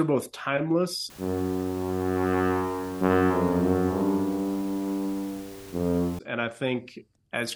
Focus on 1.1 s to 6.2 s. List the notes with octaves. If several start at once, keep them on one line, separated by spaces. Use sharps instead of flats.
F#2
F#2
F2
F#2
G2
F2